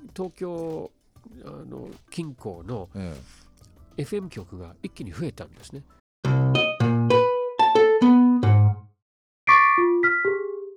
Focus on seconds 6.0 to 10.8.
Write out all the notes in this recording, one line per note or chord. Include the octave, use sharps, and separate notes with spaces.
C2
D#5
A#2
B4
A5
A4
B3
G#2
C#6 D6 A6 B6 C7 D7
F4
F6 B6
G4 G#4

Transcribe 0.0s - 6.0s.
東京あの近郊のえ FM 局が一気に増えたんですね